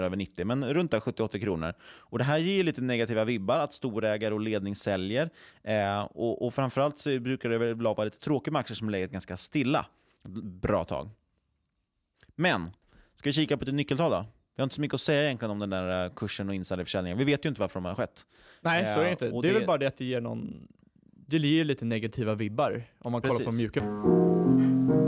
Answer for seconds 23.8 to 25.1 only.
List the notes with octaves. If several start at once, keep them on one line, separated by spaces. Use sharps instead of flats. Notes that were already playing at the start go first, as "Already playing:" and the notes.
Already playing: G#2
F3 A#3 D#4 F#4
C3
D#3 G3 A#3 D#4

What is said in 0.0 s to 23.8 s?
över 90, men runt 70-80 kronor. Och Det här ger lite negativa vibbar, att storägare och ledning säljer. Eh, och, och framförallt så brukar det väl vara lite tråkigt med aktier som legat ganska stilla bra tag. Men, ska vi kika på ett nyckeltal då? Vi har inte så mycket att säga egentligen om den där eh, kursen och insiderförsäljningen. Vi vet ju inte varför de har skett. Nej, så är det inte. Det är det... väl bara det att det ger någon... Det ger lite negativa vibbar om man Precis. kollar på mjuka